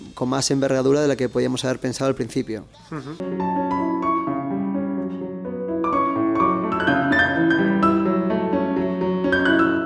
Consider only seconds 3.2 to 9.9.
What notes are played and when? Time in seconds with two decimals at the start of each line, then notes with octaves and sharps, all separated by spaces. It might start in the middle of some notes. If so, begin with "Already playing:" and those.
Already playing: F#3 C#4
3.32 F#3
3.40 A5
3.56 C#4
3.71 B5
3.80 E4
4.02 E4 C#6
4.27 C#3
4.50 G3
4.74 C#4
4.98 F#3
5.21 F#3
5.45 B3
5.68 E4
5.84 D6
5.93 C#4 C#6
6.16 A2
6.35 C#6
6.40 F#3 D6
6.63 A3
6.72 E6
6.80 F#6
6.87 C#3 G6
7.11 C#3 A6
7.19 G6
7.35 E3
7.50 G6
7.59 G3
7.82 E4 E6
8.05 F#3
8.30 A3
8.53 C#4
8.76 F#3
9.01 F#3
9.24 C#4
9.32 G6
9.45 E4 F#6
9.59 E6